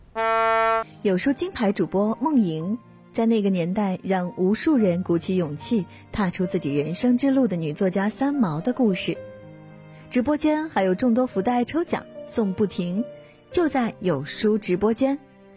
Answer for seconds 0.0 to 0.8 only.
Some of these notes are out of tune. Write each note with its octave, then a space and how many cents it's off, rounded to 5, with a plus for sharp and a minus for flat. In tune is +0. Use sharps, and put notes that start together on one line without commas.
A3 +40